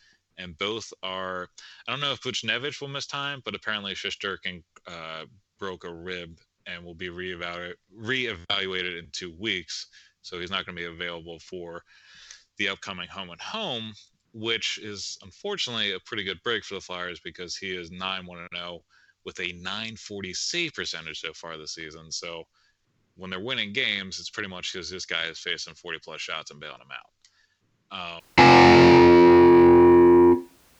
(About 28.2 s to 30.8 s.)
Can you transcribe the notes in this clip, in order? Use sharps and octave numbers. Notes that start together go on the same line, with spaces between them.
C4 F4 G#5